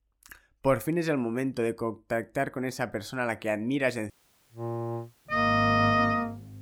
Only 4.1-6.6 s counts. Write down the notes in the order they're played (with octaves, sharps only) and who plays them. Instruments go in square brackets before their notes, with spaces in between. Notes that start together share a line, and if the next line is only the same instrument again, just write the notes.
[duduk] A#2
[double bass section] G#1 [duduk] A#3 [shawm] D#5